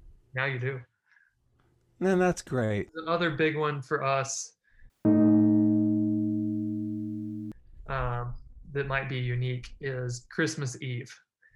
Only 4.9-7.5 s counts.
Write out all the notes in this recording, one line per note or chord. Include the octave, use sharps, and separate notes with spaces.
A2 A3 D#4